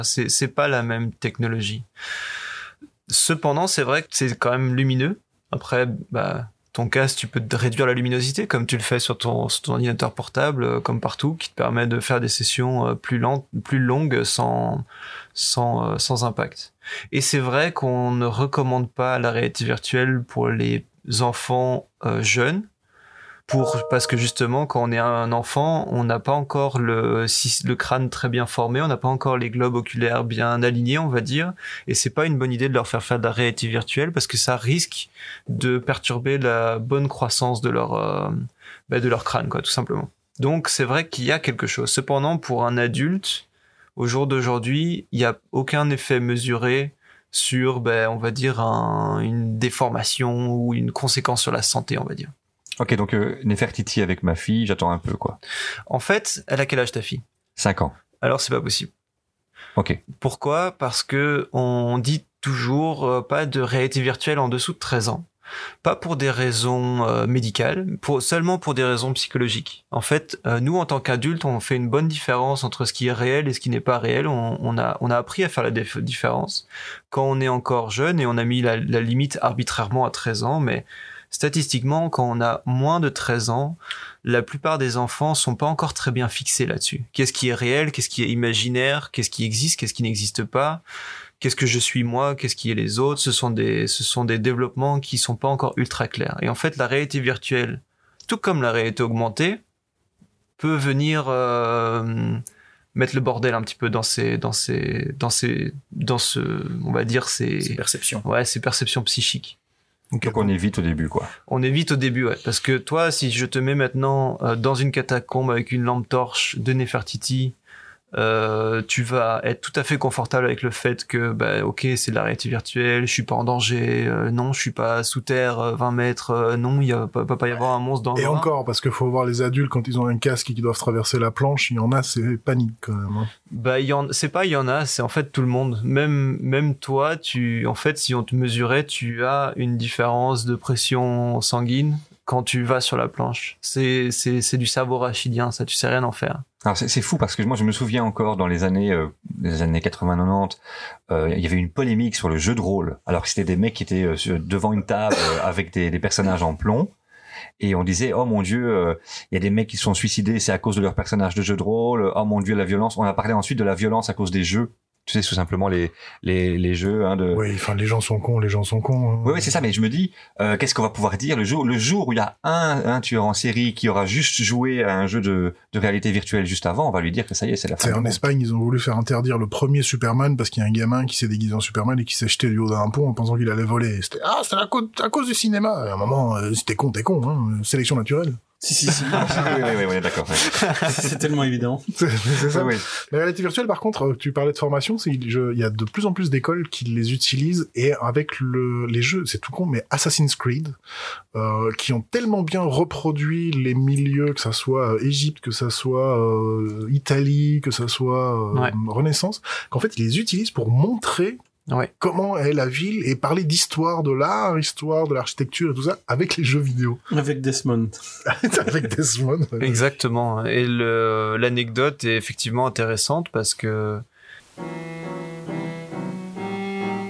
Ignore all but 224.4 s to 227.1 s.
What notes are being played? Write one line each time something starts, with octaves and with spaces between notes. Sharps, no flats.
E3 F#3 A#3 C#4 F4
F#3 A#3 C#4 F4
C3 D#3 E3 G3 B3 E4
C3 D#3 F#3 G3 B3 E4
A2 F#3 G3 A#3 D#4 G4
A2 F#3 A#3 D#4 G4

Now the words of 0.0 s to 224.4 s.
C'est c'est pas la même technologie. Cependant, c'est vrai que c'est quand même lumineux. Après, bah ton casque, tu peux réduire la luminosité comme tu le fais sur ton, ordinateur portable, euh, comme partout, qui te permet de faire des sessions euh, plus longues euh, sans impact. Et c'est vrai qu'on ne recommande pas la réalité virtuelle pour les enfants jeunes, pour parce que justement quand on est un enfant, on n'a pas encore le le crâne très bien formé, on n'a pas encore les globes oculaires bien alignés, on va dire, et c'est pas une bonne idée de leur faire faire de la réalité virtuelle parce que ça risque de perturber la bonne croissance de leur euh, bah, de leur crâne quoi, tout simplement. Donc c'est vrai qu'il y a quelque chose. Cependant pour un adulte, au jour d'aujourd'hui, il n'y a aucun effet mesuré sur, ben, on va dire, un- une déformation ou une conséquence sur la santé, on va dire. Ok, donc euh, Nefertiti avec ma fille, j'attends un peu, quoi. En fait, elle a quel âge ta fille? 5 ans. Alors c'est pas possible. Ok. Pourquoi? Parce que on dit toujours euh, pas de réalité virtuelle en dessous de 13 ans. Pas pour des raisons euh, médicales, pour, seulement pour des raisons psychologiques. En fait, euh, nous en tant qu'adultes, on fait une bonne différence entre ce qui est réel et ce qui n'est pas réel. On, on a, on a appris à faire la différence quand on est encore jeune et on a mis la, la limite arbitrairement à 13 ans, mais statistiquement, quand on a moins de 13 ans, la plupart des enfants sont pas encore très bien fixés là-dessus. Qu'est-ce qui est réel, qu'est-ce qui est imaginaire, qu'est-ce qui existe, qu'est-ce qui n'existe pas, qu'est-ce que je suis moi, qu'est-ce qui est les autres. Ce sont des, ce sont des développements qui sont pas encore ultra clairs. Et en fait, la réalité virtuelle, tout comme la réalité augmentée, peut venir euh, mettre le bordel un petit peu dans ces, dans ces, dans ces, dans ce, on va dire C'est ces, perception. ouais, ces perceptions psychiques. Donc on évite au début, quoi. On évite au début, ouais. Parce que toi, si je te mets maintenant euh, dans une catacombe avec une lampe torche de Nefertiti, euh, tu vas être tout à fait confortable avec le fait que, bah, ok, c'est de la réalité virtuelle, je suis pas en danger, euh, non, je suis pas sous terre, euh, 20 mètres, euh, non, il y a, peut, peut pas y avoir un monstre dans le Et encore, parce qu'il faut voir les adultes quand ils ont un casque et qu'ils doivent traverser la planche, il y en a, c'est panique quand même. hein. Bah, il y en, c'est pas il y en a, c'est en fait tout le monde. Même, même toi, tu, en fait, si on te mesurait, tu as une différence de pression sanguine quand tu vas sur la planche. C'est, c'est, c'est du cerveau rachidien, ça, tu sais rien en faire. Alors c'est c'est fou parce que moi je me souviens encore dans les années euh, les années 80-90, euh, il y avait une polémique sur le jeu de rôle. Alors que c'était des mecs qui étaient euh, devant une table euh, avec des, des personnages en plomb. Et on disait oh mon dieu, euh, il y a des mecs qui sont suicidés, c'est à cause de leur personnage de jeu de rôle. Oh mon dieu la violence. On a parlé ensuite de la violence à cause des jeux. Tu sais, tout simplement les les, les jeux hein, de. Oui, enfin, les gens sont cons, les gens sont cons. hein. Oui, oui, c'est ça. Mais je me dis, euh, qu'est-ce qu'on va pouvoir dire le jour, le jour où il y a un, un tueur en série qui aura juste joué à un jeu de, de réalité virtuelle juste avant, on va lui dire que ça y est, c'est la fin. En. Espagne, ils ont voulu faire interdire le premier Superman parce qu'il y a un gamin qui s'est déguisé en Superman et qui s'est jeté du haut d'un pont en pensant qu'il allait voler. C'était ah, c'est à cause, à cause du cinéma. Et à un moment, euh, si t'es con, t'es con. Hein. Sélection naturelle. Si, si, si. oui, oui, oui, oui, d'accord. ouais. c'est tellement évident. C'est ça. Oui. La réalité virtuelle, par contre, euh, tu parlais de formation, c'est il y a de plus en plus d'écoles qui les utilisent et avec le, les jeux, c'est tout con, mais Assassin's Creed, euh, qui ont tellement bien reproduit les milieux, que ça soit euh, Égypte, que ça soit euh, Italie, que ça soit euh, Ouais. Renaissance, qu'en fait ils les utilisent pour montrer Ouais. comment est la ville et parler d'histoire de l'art, histoire de l'architecture et tout ça avec les jeux vidéo, Avec Desmond. avec Desmond. Exactement. Et l'anecdote est effectivement intéressante parce que